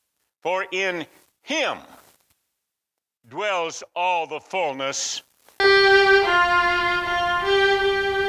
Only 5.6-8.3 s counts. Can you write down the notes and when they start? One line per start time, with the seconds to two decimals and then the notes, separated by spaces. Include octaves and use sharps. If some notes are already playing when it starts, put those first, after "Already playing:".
Already playing: G4
6.25 F4
7.04 F4
7.43 G4
7.82 G4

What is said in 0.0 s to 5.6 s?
For in him dwells all the fullness